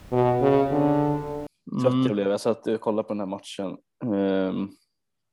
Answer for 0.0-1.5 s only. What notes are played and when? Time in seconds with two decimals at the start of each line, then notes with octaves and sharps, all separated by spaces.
0.12 B2
0.41 C#3
0.72 D3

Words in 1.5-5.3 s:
trött Mm. jag blev. Jag satt och kollade på den här matchen ehm,